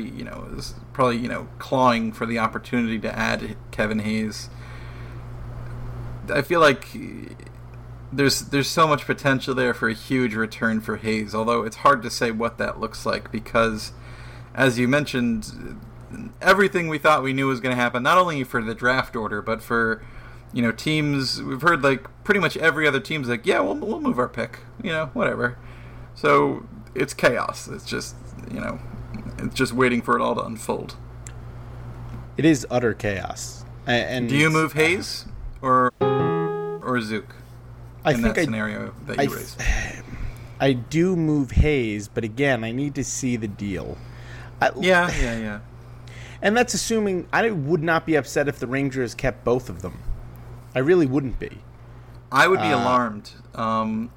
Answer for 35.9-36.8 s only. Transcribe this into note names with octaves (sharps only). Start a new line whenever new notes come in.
C3 G#4
E3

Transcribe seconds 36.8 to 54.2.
or Zook I in think that I, scenario that you th- raised? I do move Hayes, but again, I need to see the deal. I, Yeah, yeah, yeah. And that's assuming I would not be upset if the Rangers kept both of them. I really wouldn't be. I would be Uh, alarmed, um,